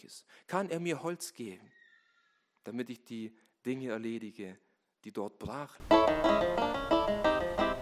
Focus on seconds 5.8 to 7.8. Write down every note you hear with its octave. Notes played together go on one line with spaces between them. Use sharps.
E4 A4 C#5
D#3
G#3 C#4 E4
F3
A#3 D4
C#4
E4 A4 D5
G#3
C4 D#4 G4
F3
G#3 C4 E4 G4